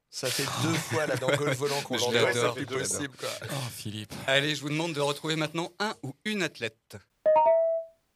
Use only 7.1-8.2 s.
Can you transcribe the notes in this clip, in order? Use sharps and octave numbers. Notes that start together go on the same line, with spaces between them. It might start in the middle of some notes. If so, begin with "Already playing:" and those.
D#5
A#5
E5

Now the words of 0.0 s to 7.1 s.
Ça fait deux fois là dans Golf Volant qu'on l'entend, c'est plus possible quoi. Oh, Philippe. Allez, je vous demande de retrouver maintenant un ou une athlète.